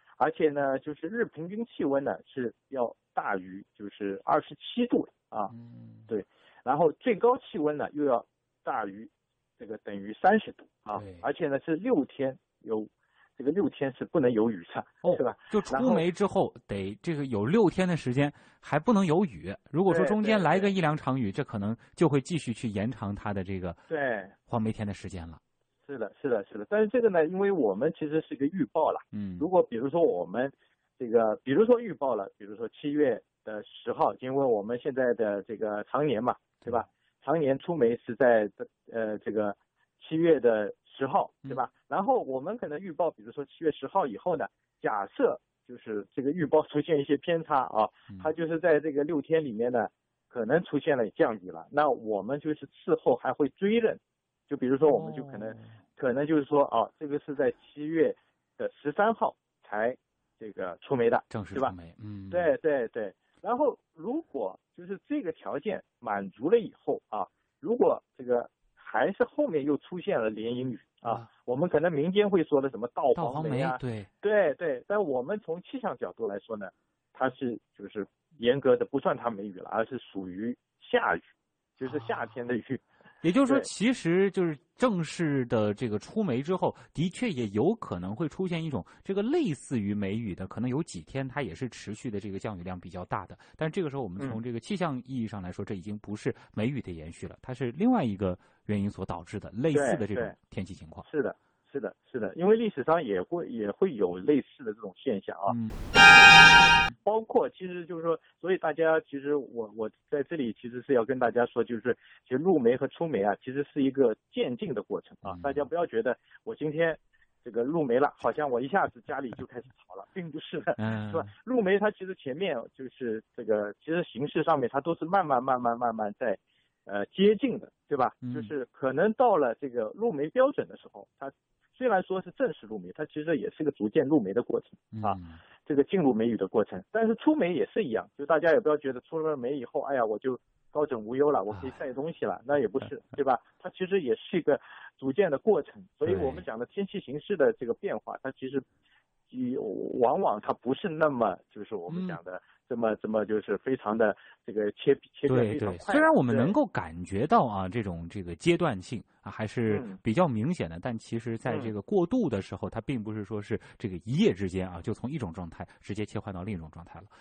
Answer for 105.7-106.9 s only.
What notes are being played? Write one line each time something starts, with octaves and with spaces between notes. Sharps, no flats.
G5 G#5 A#5 D#6 F6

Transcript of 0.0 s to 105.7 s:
而且呢，就是日平均气温呢是要大于就是二十七度的啊，嗯，对，然后最高气温呢又要大于这个等于三十度啊，而且呢是六天有这个六天是不能有雨的，是吧？就出梅之后得这个有六天的时间还不能有雨，如果说中间来个一两场雨，这可能就会继续去延长它的这个对黄梅天的时间了。是的，是的，是的，但是这个呢，因为我们其实是一个预报了，嗯，如果比如说我们这个，比如说预报了，比如说七月的十号，因为我们现在的这个常年嘛，对吧？常年出梅是在呃这个七月的十号，对吧？然后我们可能预报，比如说七月十号以后呢，假设就是这个预报出现一些偏差啊，它就是在这个六天里面呢，可能出现了降雨了，那我们就是事后还会追认。就比如说，我们就可能，可能就是说，啊，这个是在七月的十三号才这个出梅的，正式出梅，嗯，对对对。然后，如果就是这个条件满足了以后啊，如果这个还是后面又出现了连阴雨啊，我们可能民间会说的什么稻黄梅啊，对对对。但我们从气象角度来说呢，它是就是严格的不算它梅雨了，而是属于夏雨，就是夏天的雨。也就是说，其实就是正式的这个出梅之后，的确也有可能会出现一种这个类似于梅雨的，可能有几天它也是持续的这个降雨量比较大的。但这个时候，我们从这个气象意义上来说，这已经不是梅雨的延续了，它是另外一个原因所导致的类似的这种天气情况。是的。是的，是的，因为历史上也会也会有类似的这种现象啊，